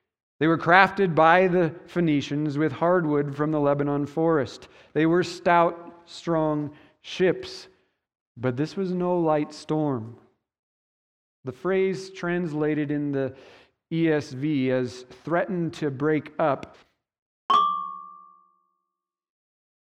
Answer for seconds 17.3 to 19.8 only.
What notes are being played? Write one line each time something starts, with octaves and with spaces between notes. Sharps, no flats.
C#6 D6